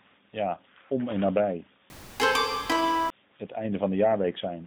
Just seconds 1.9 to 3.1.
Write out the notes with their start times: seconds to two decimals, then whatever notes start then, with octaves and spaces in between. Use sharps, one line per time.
2.20 G#4 A4 C5
2.35 D6
2.70 E4 B5